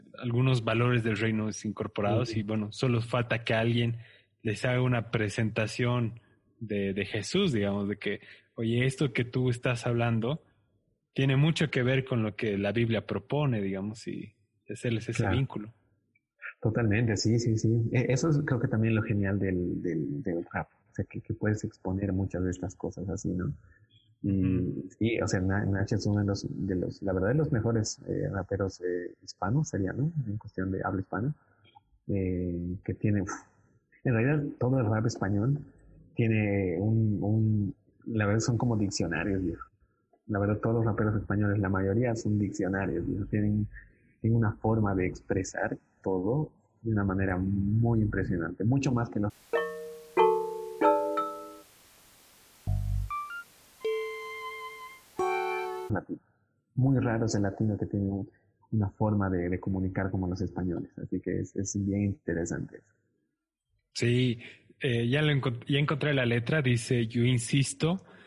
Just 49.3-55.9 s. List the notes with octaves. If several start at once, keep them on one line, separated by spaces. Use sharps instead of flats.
A#4 D#5 C#6
F#4 A4 A#4 A5 C#6
D#4 G#4 B4 D5 A5 E6
E6
G1
D6
F6
A4 C6
F#4 A4 G5 C#6